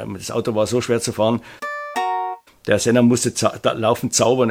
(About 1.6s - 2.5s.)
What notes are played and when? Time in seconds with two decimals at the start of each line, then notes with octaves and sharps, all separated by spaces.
1.62 D5
1.96 F#4 A#4 A#5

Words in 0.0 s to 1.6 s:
Das Auto war so schwer zu fahren.